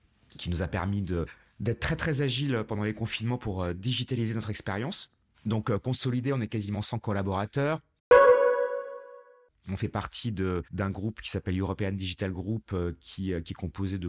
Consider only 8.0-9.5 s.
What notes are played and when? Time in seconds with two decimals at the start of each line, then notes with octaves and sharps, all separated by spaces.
8.11 B4 C#5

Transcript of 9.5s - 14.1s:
On fait partie d'un groupe qui s'appelle European Digital Group, qui, qui est composé de